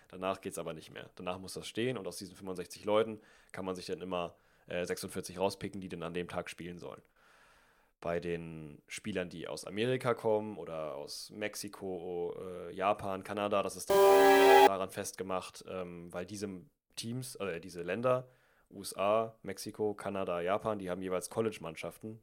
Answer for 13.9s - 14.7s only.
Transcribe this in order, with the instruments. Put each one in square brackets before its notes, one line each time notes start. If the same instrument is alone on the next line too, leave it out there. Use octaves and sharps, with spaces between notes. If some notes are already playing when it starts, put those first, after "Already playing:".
Already playing: [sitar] G3
[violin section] C#4 G4 A#4 E5 G#5